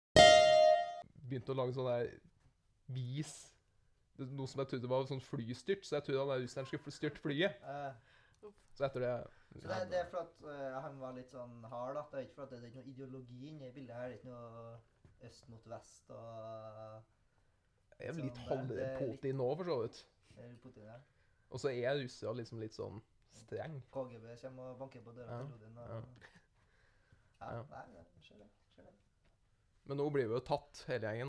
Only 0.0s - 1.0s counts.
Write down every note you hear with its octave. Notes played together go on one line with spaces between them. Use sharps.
D#5 F5